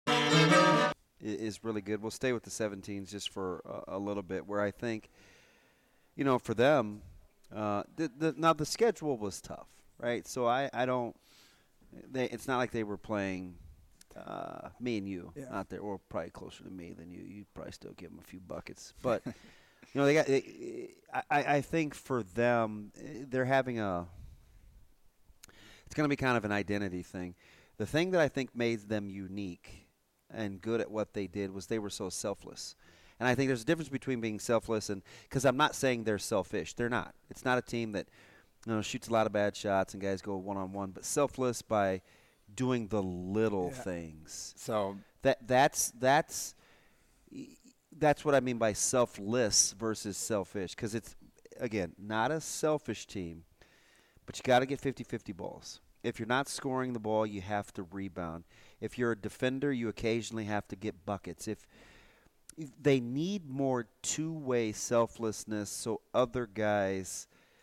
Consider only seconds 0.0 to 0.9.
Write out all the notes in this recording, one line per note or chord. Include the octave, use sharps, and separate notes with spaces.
D3 A#3
D#3 A4 A#4
F3 D#4 D5
A3 B3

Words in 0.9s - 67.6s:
is really good. We'll stay with the 17s just for a, a little bit, where I think, you know, for them uh, the, the, now the schedule was tough, right? So I, I don't. They, it's not like they were playing uh, me and you yeah. out there, or probably closer to me than you. You probably still give them a few buckets, but you know they got. I, I think for them, they're having a. It's going to be kind of an identity thing. The thing that I think made them unique and good at what they did was they were so selfless. And I think there's a difference between being selfless and because I'm not saying they're selfish. They're not. It's not a team that you know shoots a lot of bad shots and guys go one on one, but selfless by doing the little yeah. things. So that that's that's that's what I mean by selfless versus selfish because it's again not a selfish team, but you got to get 50-50 balls. If you're not scoring the ball, you have to rebound. If you're a defender, you occasionally have to get buckets. If they need more two-way selflessness so other guys